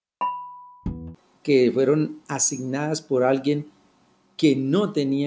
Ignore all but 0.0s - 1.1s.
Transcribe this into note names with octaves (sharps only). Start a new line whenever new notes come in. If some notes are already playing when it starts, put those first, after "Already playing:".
B5
E2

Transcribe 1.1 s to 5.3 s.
que fueron asignadas por alguien que no tenía